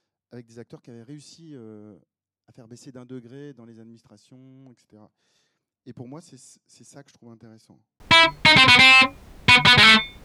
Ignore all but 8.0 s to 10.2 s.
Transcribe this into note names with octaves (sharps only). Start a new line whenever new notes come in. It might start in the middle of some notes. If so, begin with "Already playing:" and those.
E4
D#4
C4
B3
C4
B3
B3
G#3
A3